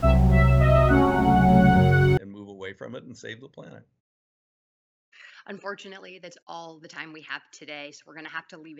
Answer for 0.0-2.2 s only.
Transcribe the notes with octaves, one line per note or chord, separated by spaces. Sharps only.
C2 C3 F#3 E5
E5
D#5
C#2 C3 F#3 A3 C#4 F#5
F#2 C#3 F#3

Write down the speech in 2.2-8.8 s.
and move away from it and save the planet. Unfortunately, that's all the time we have today, so we're going to have to leave